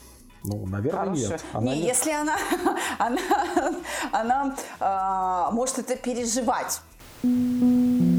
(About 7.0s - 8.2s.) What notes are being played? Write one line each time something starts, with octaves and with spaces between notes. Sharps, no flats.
B3
B3
F3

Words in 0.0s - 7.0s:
Ну, наверное, Хорошая. нет. Она не, не- если она, она, она а, может это переживать.